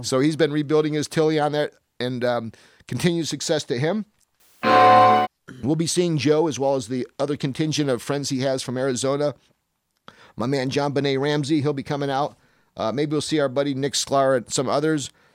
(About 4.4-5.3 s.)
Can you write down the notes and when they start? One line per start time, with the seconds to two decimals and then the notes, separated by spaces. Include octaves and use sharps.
4.65 A2 C4 D4 F#4 F#5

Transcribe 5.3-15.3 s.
We'll be seeing Joe as well as the other contingent of friends he has from Arizona. My man John Benet Ramsey, he'll be coming out. Uh, maybe we'll see our buddy Nick Sklar and some others.